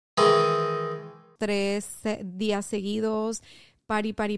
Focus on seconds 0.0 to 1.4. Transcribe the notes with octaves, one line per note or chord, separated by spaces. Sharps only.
D#3 E3 G#3 D#4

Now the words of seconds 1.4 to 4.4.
tres días seguidos, pari, pari,